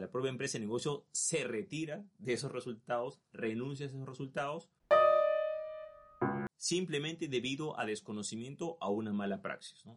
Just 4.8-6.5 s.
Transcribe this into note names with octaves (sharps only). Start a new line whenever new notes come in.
D5 D#5 D#6
C#2